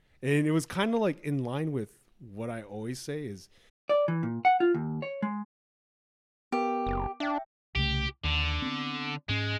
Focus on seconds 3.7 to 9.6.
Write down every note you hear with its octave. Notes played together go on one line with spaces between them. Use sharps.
D5
E3
A#2
F#5
F4
D#2
C#5
G#3
B3 G4 A#4
F#1
D4 E5 G5
C2 C#3 A3 G4
D#2 D3
B3 C4
G#2 G#3 C#4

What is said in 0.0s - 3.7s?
and it was kind of like in line with what I always say is